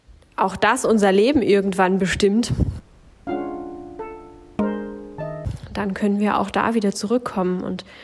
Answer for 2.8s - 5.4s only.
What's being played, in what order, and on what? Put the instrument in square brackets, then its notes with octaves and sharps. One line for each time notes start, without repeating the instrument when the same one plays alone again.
[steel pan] G#3 C#4 F5 [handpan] D4 F4 F#5
[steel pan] A4
[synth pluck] G#3 [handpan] D4 G#4 [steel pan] A#4 C5
[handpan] D#3 D#5 E5 [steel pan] A5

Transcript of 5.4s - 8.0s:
dann können wir auch da wieder zurückkommen und